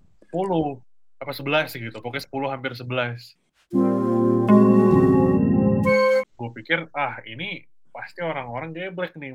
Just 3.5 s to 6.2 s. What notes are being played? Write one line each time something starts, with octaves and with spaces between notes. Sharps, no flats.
A#2 G3 C4 F4
G#3 F#4
G#1 F2 C#3
C5 C6 C#7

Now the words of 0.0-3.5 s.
10 apa 11 gitu. Pokoknya 10 hampir 11.